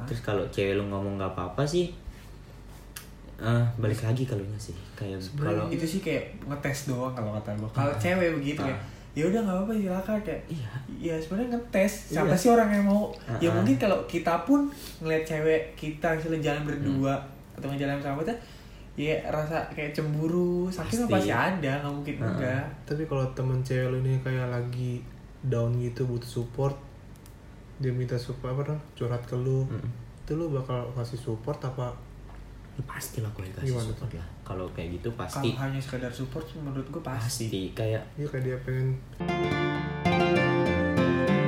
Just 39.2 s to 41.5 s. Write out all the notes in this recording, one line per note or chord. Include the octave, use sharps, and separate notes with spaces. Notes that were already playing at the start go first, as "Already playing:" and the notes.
Already playing: D2 F3
F4 F5
D3
D4 D5
D2
F3 F5
G5
F4 F5
C3 D4 D5
F2 D4 D5
C3 F3 C4
D3 G3